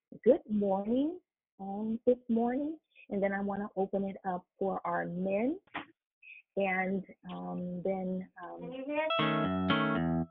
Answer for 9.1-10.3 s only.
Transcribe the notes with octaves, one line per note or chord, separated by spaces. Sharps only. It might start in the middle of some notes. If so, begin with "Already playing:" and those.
Already playing: E5
D#3 A3 C#4
F#2
D#3 A3 C#4
E2